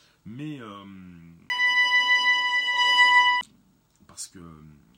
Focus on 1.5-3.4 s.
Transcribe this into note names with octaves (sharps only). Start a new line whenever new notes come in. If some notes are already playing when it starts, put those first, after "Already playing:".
Already playing: B5
B5